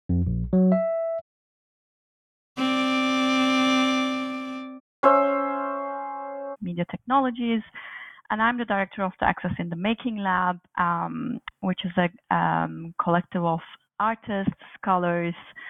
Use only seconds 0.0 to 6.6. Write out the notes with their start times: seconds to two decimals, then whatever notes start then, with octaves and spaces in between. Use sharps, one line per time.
0.09 F2
0.27 A#1
0.53 F#3
0.72 E5
2.58 C4 D5
5.03 C#4 C5 E5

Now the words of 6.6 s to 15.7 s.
Media Technologies. And I'm the director of the Access in the Making Lab, um, which is a um, collective of artists, scholars,